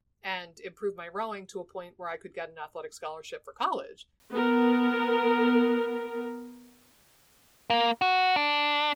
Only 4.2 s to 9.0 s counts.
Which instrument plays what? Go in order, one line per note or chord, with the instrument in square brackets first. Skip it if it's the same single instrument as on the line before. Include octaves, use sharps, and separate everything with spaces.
[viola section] B3 A#4
[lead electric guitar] A#3
F#4
D4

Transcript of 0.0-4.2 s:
and improve my rowing to a point where I could get an athletic scholarship for college.